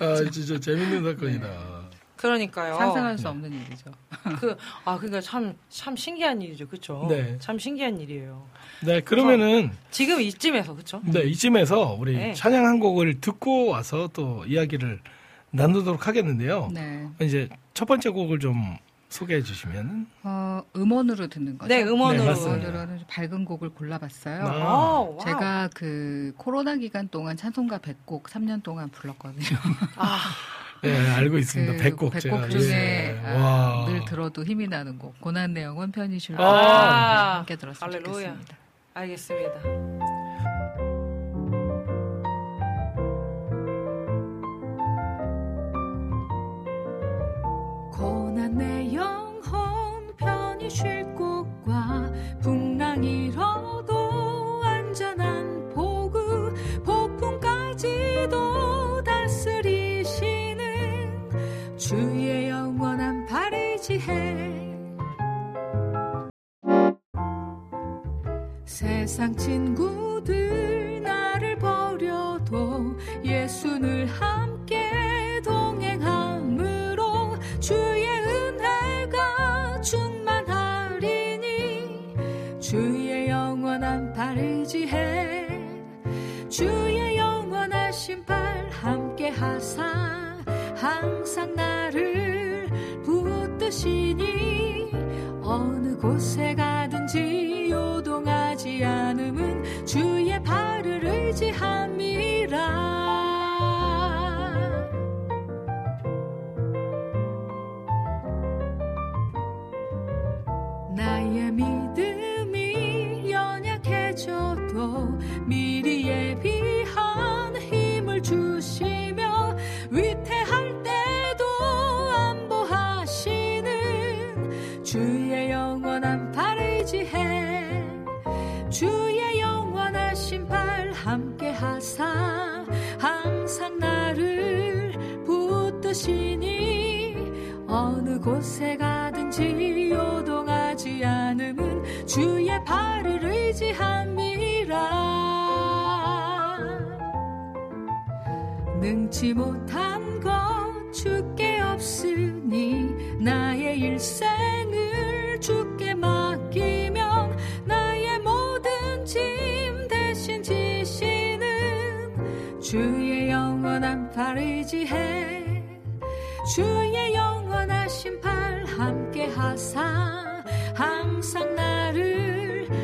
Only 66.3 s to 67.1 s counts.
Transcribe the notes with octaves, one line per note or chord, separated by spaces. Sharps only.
G3 A#3 C#4 F4